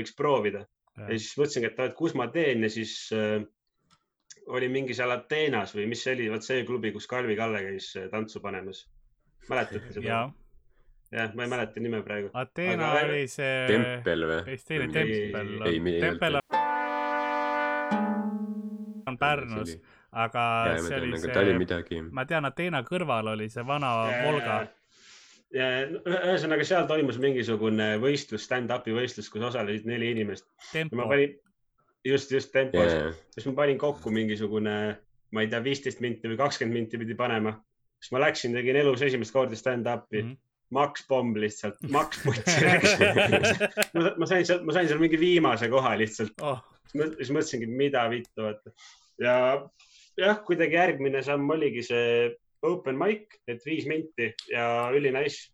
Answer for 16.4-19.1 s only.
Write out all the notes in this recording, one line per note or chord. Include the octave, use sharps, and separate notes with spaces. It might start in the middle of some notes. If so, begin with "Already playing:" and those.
B3 D4 C5 A5
G#3 A3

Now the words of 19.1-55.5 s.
on Pärnus, aga ja, see oli see. ma tean, Ateena kõrval oli see vana ja, Volga. ja ühesõnaga seal toimus mingisugune võistlus, stand-up'i võistlus, kus osalesid neli inimest. ma panin, just, just tempos yeah.. siis ma panin kokku mingisugune, ma ei tea, viisteist minti või kakskümmend minti pidi panema. siis ma läksin, tegin elus esimest korda stand-up'i mm. -hmm. Max Pomm lihtsalt, Max Putsi ma sain seal, ma sain seal mingi viimase koha lihtsalt oh.. siis mõtlesingi, mida vittu, vaata. ja jah, kuidagi järgmine samm oligi see open mic, et viis minti ja ülinais,